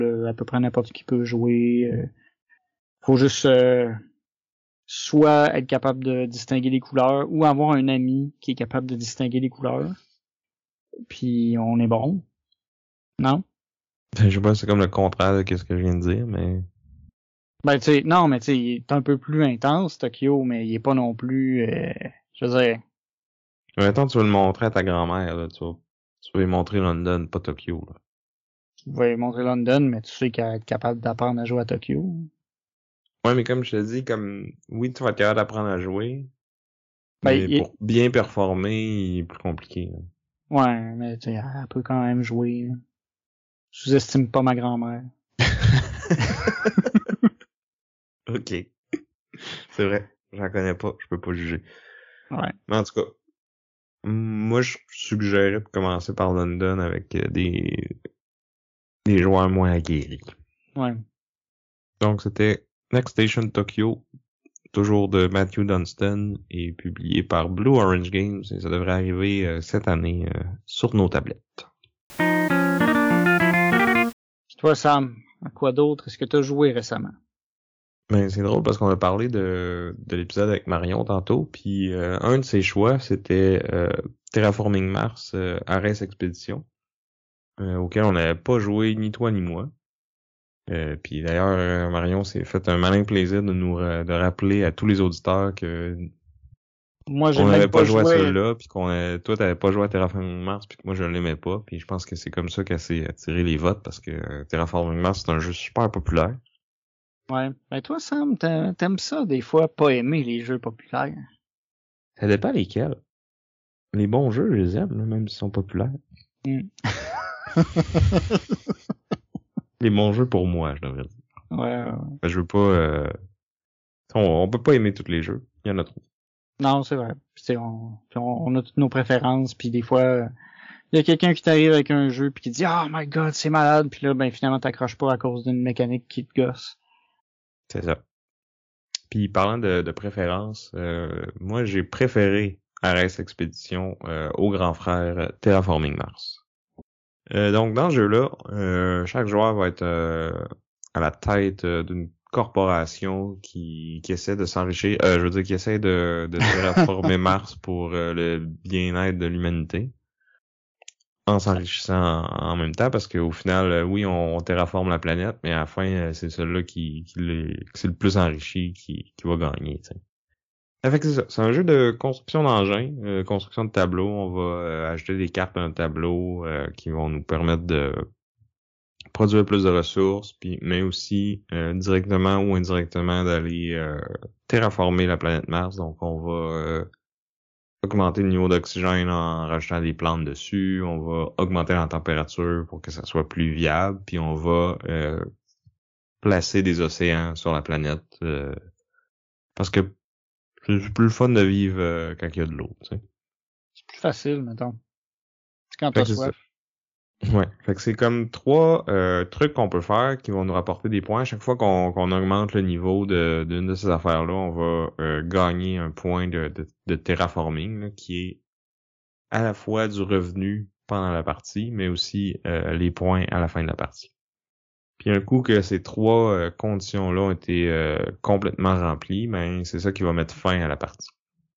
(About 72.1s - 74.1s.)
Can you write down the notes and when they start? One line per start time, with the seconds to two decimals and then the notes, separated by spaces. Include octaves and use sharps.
72.19 F3 D#4
72.50 F3 C#4
72.80 A#3 D4
72.88 D#4
72.95 D4
73.10 F3
73.26 F4
73.40 F3 E4
73.53 F4
73.72 A#3 F#4
73.79 G4
73.87 F#4
73.95 F4